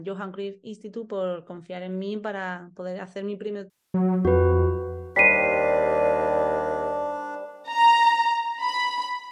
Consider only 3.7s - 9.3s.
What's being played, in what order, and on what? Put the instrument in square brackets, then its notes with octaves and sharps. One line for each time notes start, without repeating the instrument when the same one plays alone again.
[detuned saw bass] F#3
[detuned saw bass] F2 [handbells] F#4 B4
[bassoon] D#2 [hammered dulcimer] G3 C5 [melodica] D4 [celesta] B6 C7 D#7
[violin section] A#5
B5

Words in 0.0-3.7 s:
Johan Cruyff Institute por confiar en mí para poder hacer mi primer